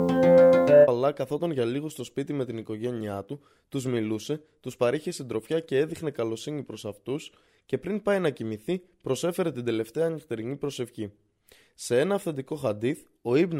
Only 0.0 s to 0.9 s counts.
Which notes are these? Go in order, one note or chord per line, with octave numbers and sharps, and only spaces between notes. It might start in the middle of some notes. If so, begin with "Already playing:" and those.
Already playing: F2 F4
C4
F3
F4
F4
D3